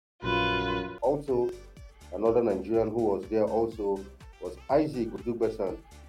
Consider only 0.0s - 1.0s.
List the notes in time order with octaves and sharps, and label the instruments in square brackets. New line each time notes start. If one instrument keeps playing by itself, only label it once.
[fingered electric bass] A#1 [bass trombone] F#2 [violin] F4 [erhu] B4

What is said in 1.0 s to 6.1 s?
Also, another Nigerian who was there also was Isaac Odugbesan,